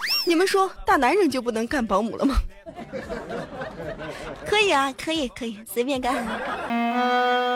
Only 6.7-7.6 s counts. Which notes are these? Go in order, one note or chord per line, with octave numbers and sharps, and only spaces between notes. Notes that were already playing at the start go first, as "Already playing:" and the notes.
Already playing: A#3
B3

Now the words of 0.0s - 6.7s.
你们说大男人就不能干保姆了吗？可以啊，可以可以，随便干